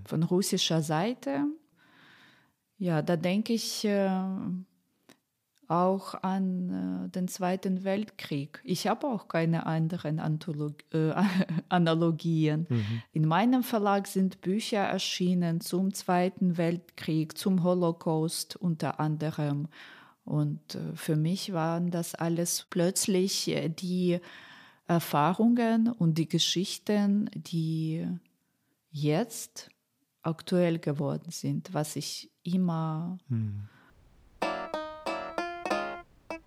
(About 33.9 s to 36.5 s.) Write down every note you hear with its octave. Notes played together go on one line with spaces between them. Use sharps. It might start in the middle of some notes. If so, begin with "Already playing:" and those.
F#3 A#3 D4 E4
D#4
F#3 A#3 D4 E4
F4
F#4
D#3 G#3 C#4 F4
E4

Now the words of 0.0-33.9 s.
von russischer Seite ja, da denke ich äh, auch an äh, den Zweiten Weltkrieg. Ich habe auch keine anderen Antolog äh, Analogien. Mhm. In meinem Verlag sind Bücher erschienen zum Zweiten Weltkrieg, zum Holocaust unter anderem. Und äh, für mich waren das alles plötzlich äh, die Erfahrungen und die Geschichten, die jetzt aktuell geworden sind, was ich immer hm.